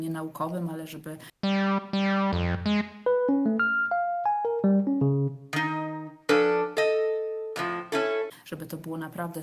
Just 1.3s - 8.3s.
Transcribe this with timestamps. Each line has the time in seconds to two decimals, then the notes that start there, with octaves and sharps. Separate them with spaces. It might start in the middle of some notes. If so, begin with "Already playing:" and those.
1.43 G3
1.93 G3
2.33 F2
2.66 G#3
3.06 B4
3.29 C#4
3.46 A3
3.60 F6
3.91 F5
4.26 G#5
4.45 A#4
4.64 G3
4.87 C#4
5.01 C#3
5.53 D#3 D#4
6.29 F3 C#4 D4 A4 B4
6.77 A4 D#5
7.56 F2 A2 F3
7.92 C#4 E4 A4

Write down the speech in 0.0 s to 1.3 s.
nie naukowym, ale żeby,